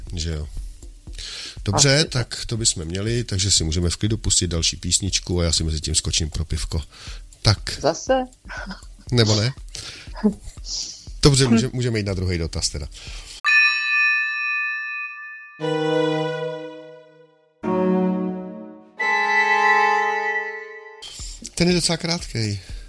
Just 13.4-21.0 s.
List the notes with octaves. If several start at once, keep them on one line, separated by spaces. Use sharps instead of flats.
D6 A6 D#7
D#3 B4
F#3 A3 D#4 F#4
G#3 A4 B6